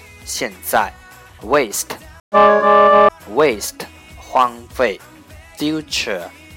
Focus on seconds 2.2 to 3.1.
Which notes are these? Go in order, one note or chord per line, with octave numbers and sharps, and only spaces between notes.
G#3 D5
C#5
G#3 D5
G#3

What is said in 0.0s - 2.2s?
现在，waste